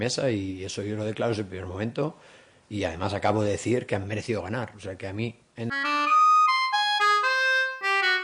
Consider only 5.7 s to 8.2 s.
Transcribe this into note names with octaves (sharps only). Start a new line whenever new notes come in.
C#4
D4
D#6
C6
G#5
G#4
C5
G4
F#4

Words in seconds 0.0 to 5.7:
mesa y eso yo lo declaro desde el primer momento y además acabo de decir que han merecido ganar, o sea que a mí en